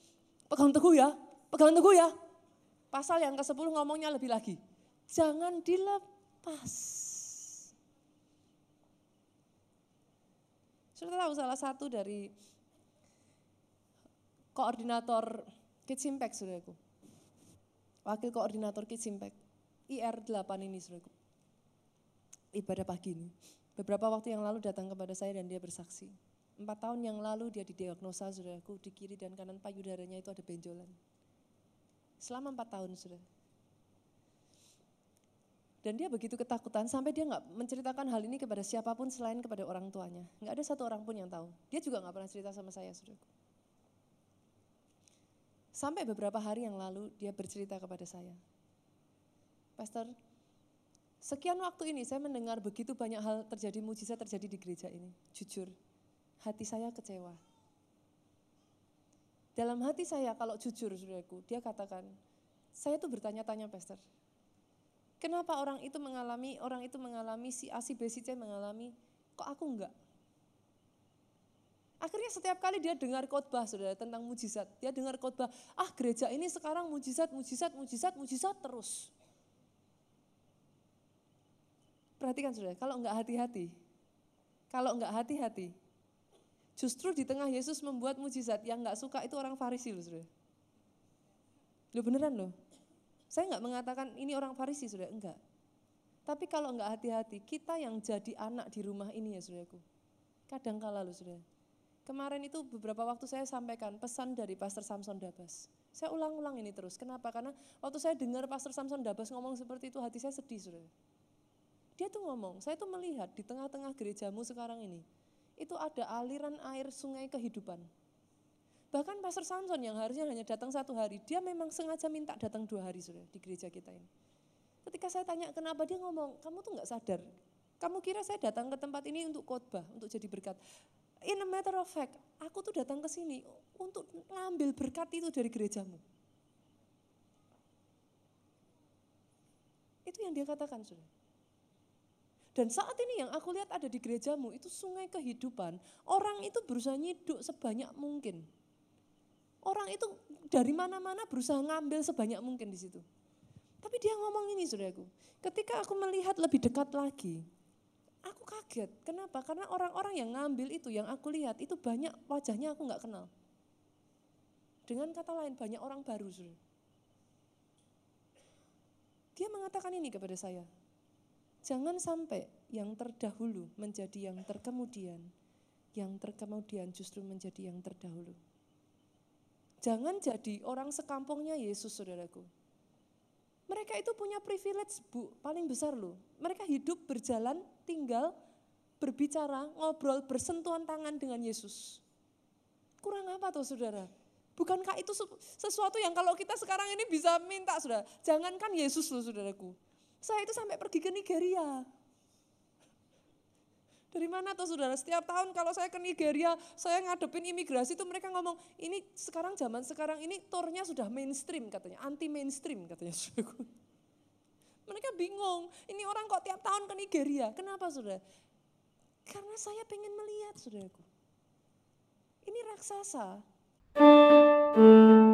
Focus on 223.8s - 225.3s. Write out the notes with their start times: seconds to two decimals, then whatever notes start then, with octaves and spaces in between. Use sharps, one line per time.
223.98 D4
224.75 A3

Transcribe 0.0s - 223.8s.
Pegang teguh ya, pegang teguh ya. Pasal yang ke-10 ngomongnya lebih lagi. Jangan dilepas. Sudah tahu salah satu dari koordinator Kids Impact, saudaraku. Wakil koordinator Kids Impact. IR 8 ini, saudaraku. Ibadah pagi ini. Beberapa waktu yang lalu datang kepada saya dan dia bersaksi. Empat tahun yang lalu dia didiagnosa, saudaraku, di kiri dan kanan payudaranya itu ada benjolan. Selama empat tahun, saudara. Dan dia begitu ketakutan sampai dia nggak menceritakan hal ini kepada siapa pun selain kepada orang tuanya. Nggak ada satu orang pun yang tahu. Dia juga nggak pernah cerita sama saya, saudaraku. Sampai beberapa hari yang lalu dia bercerita kepada saya. Pastor, sekian waktu ini saya mendengar begitu banyak hal terjadi mujizat terjadi di gereja ini. Jujur, hati saya kecewa. Dalam hati saya kalau jujur saudaraku, dia katakan, saya tuh bertanya-tanya pastor, kenapa orang itu mengalami, orang itu mengalami, si A, si B, si C mengalami, kok aku enggak? Akhirnya setiap kali dia dengar khotbah saudara tentang mujizat, dia dengar khotbah, ah gereja ini sekarang mujizat, mujizat, mujizat, mujizat terus. Perhatikan saudara, kalau enggak hati-hati, kalau enggak hati-hati, justru di tengah Yesus membuat mujizat yang enggak suka itu orang Farisi loh saudara. Lo beneran loh. Saya enggak mengatakan ini orang Farisi saudara, enggak. Tapi kalau enggak hati-hati, kita yang jadi anak di rumah ini ya saudaraku. Kadang kala loh saudara Kemarin itu beberapa waktu saya sampaikan pesan dari Pastor Samson Dabas. Saya ulang-ulang ini terus. Kenapa? Karena waktu saya dengar Pastor Samson Dabas ngomong seperti itu, hati saya sedih, saudara. Dia tuh ngomong, saya tuh melihat di tengah-tengah gerejamu sekarang ini, itu ada aliran air sungai kehidupan. Bahkan Pastor Samson yang harusnya hanya datang satu hari, dia memang sengaja minta datang dua hari sudah di gereja kita ini. Ketika saya tanya kenapa, dia ngomong, kamu tuh nggak sadar. Kamu kira saya datang ke tempat ini untuk khotbah, untuk jadi berkat in a matter of fact, aku tuh datang ke sini untuk ngambil berkat itu dari gerejamu. Itu yang dia katakan, sudah. Dan saat ini yang aku lihat ada di gerejamu itu sungai kehidupan. Orang itu berusaha nyiduk sebanyak mungkin. Orang itu dari mana-mana berusaha ngambil sebanyak mungkin di situ. Tapi dia ngomong ini saudaraku, ketika aku melihat lebih dekat lagi, Aku kaget. Kenapa? Karena orang-orang yang ngambil itu, yang aku lihat, itu banyak wajahnya aku nggak kenal. Dengan kata lain, banyak orang baru. Dia mengatakan ini kepada saya. Jangan sampai yang terdahulu menjadi yang terkemudian. Yang terkemudian justru menjadi yang terdahulu. Jangan jadi orang sekampungnya Yesus, saudaraku. Mereka itu punya privilege bu, paling besar loh. Mereka hidup berjalan, tinggal, berbicara, ngobrol, bersentuhan tangan dengan Yesus. Kurang apa tuh saudara? Bukankah itu sesuatu yang kalau kita sekarang ini bisa minta, sudah. Jangankan Yesus loh, saudaraku. Saya itu sampai pergi ke Nigeria. Dari mana tuh saudara? Setiap tahun kalau saya ke Nigeria, saya ngadepin imigrasi itu mereka ngomong, ini sekarang zaman sekarang ini turnya sudah mainstream katanya, anti mainstream katanya saudaraku. Mereka bingung, ini orang kok tiap tahun ke Nigeria. Kenapa saudara? Karena saya pengen melihat saudaraku. Ini raksasa,